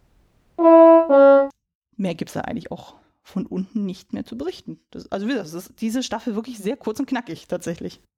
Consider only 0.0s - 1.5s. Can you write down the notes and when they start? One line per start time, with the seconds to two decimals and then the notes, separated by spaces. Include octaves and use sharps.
0.59 E4
1.10 C#4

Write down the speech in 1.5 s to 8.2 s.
mehr gibt's da eigentlich auch von unten nicht mehr zu berichten. Das, also wie gesagt, ist diese Staffel wirklich sehr kurz und knackig tatsächlich.